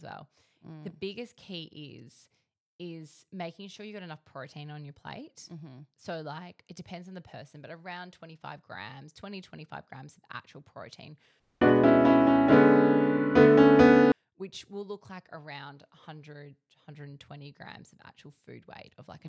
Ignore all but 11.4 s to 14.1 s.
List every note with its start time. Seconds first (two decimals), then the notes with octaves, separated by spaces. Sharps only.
11.61 B2 G#3 B3 D4 F#4
11.83 C#4 E4
12.05 C#4 E4
12.27 C#4
12.48 D3 G#3 B3 C#4
13.35 D3 A3 B3
13.57 C#4
13.79 B3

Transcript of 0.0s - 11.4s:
well. The biggest key is is making sure you got enough protein on your plate. Mm-hmm. So like it depends on the person, but around 25 grams, 20, 25 grams of actual protein,